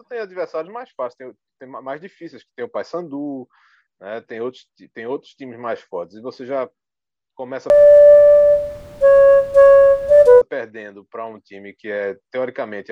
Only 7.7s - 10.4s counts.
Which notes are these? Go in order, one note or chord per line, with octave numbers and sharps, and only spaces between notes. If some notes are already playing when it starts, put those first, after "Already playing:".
Already playing: D5
C#5
C#5
D5
B4